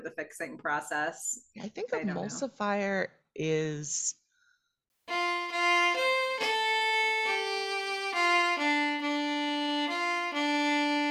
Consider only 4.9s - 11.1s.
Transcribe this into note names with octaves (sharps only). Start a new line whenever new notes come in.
F4
F4
C5
A4
G4
F4
D4
D4
F4
D4